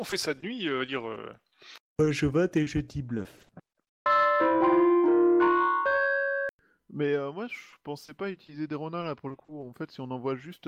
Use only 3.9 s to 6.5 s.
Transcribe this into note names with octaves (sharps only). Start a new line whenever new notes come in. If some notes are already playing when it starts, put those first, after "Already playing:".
D5 C6 E6 A6
E4 C5
F4 G5 C6
D#4 F4 A#4
A#5 C6 C#6 F#6
C#5 G6